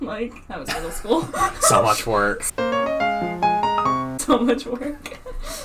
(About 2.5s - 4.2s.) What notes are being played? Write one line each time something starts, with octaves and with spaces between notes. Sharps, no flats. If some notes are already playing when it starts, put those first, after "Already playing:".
A#3 C5
C#5
C#4
D#5
G#3 F5
F3
G#3 G#5
G#3 A#5
D#6
C3 C#6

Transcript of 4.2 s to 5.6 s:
so much work.